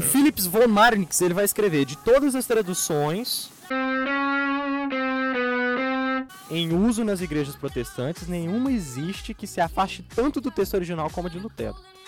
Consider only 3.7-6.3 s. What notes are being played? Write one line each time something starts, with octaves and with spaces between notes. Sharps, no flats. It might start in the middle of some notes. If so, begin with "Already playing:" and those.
Already playing: C4
C#4
C4
B3
C4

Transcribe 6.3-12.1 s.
em uso nas igrejas protestantes, nenhuma existe que se afaste tanto do texto original como a de Lutero.